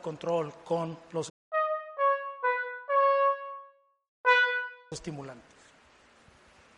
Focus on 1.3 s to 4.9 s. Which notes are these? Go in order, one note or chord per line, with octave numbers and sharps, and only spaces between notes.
D#5
C#5
B4
C#5
B4